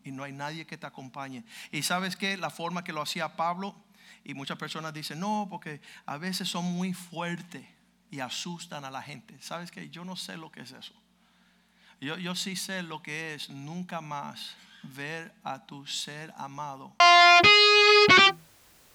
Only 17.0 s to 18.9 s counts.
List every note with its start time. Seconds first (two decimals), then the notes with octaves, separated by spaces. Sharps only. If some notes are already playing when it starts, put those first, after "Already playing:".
Already playing: F4
17.44 G#4
18.10 F#4
18.19 G4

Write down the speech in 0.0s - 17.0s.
y no hay nadie que te acompañe. Y sabes que la forma que lo hacía Pablo, y muchas personas dicen, no, porque a veces son muy fuertes y asustan a la gente. ¿Sabes que Yo no sé lo que es eso. Yo, yo sí sé lo que es nunca más ver a tu ser amado